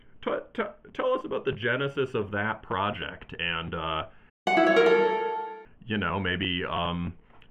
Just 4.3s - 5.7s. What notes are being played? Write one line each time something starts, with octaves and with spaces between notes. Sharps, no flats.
F#5
E4
C#5
A#4
A4